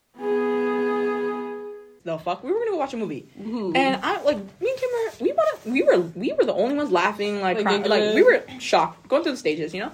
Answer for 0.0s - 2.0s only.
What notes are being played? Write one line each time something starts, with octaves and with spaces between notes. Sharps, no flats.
B3 G#4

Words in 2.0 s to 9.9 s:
The fuck, we were gonna go watch a movie, Mhm. and I like me and Kim were we wanted we were we were the only ones laughing like Like, crying, like we were shocked going through the stages, you know.